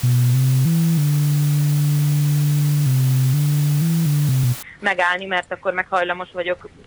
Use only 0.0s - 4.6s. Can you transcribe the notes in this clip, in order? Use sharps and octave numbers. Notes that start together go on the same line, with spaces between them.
B2
C3
E3
D3
C3
D3
E3
D3
C3
B2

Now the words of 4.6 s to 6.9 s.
megállni, mert akkor meg hajlamos vagyok